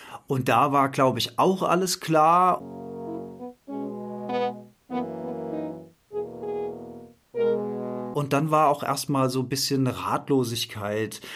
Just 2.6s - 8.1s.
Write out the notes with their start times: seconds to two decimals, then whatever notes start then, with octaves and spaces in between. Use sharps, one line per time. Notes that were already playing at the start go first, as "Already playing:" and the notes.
Already playing: F#2 C#3 F#3 A#3
3.08 E4
3.38 B3
3.69 B2 G#3 C#4
4.30 B3
4.91 F#2 E3 A#3 B3
5.21 B3
5.52 D#4
6.12 E2 B2 A#3 G#4
6.43 G#4
7.35 B2 G#3 A#4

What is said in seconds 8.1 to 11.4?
Und dann war auch erstmal so ein bisschen Ratlosigkeit.